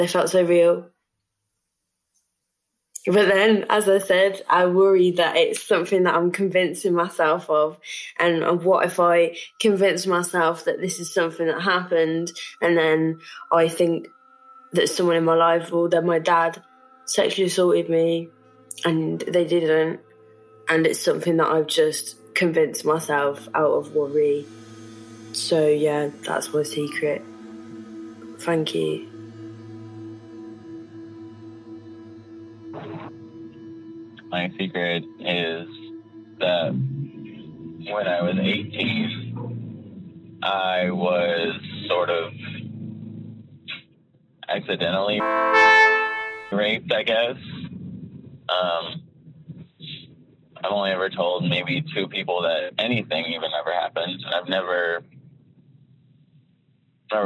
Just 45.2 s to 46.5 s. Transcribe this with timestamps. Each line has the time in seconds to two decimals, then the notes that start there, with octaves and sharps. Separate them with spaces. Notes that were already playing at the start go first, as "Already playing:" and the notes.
Already playing: A3 C4 E4
45.52 A4